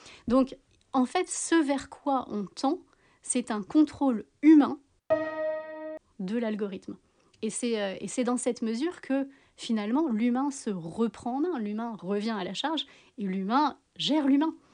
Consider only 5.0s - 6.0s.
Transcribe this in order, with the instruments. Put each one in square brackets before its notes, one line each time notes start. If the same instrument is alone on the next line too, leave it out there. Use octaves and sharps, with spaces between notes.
[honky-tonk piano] D#4